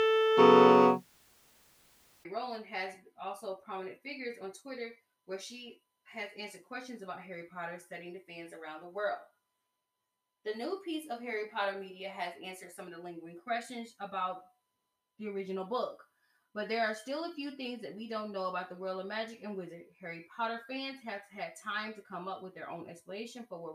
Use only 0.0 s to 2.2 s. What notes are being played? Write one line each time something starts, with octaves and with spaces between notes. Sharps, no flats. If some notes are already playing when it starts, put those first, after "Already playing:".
Already playing: A4
C#3 F#3 B3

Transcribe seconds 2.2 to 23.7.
Rowling has also prominent figures on Twitter where she has answered questions about Harry Potter studying the fans around the world. The new piece of Harry Potter media has answered some of the lingering questions about the original book, but there are still a few things that we don't know about the world of magic and wizard. Harry Potter fans have had time to come up with their own explanation for what